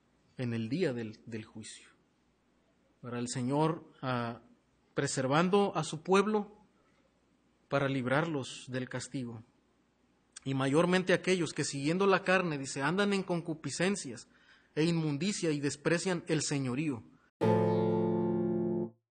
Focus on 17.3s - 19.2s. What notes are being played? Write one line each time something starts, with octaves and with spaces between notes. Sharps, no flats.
D2 A2 F3 A4